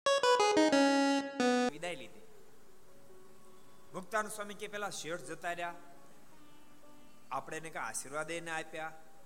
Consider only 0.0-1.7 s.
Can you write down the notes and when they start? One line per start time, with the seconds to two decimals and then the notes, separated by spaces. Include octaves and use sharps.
0.06 C#5
0.23 B4
0.40 G#4
0.57 D#4
0.72 C#4
1.40 B3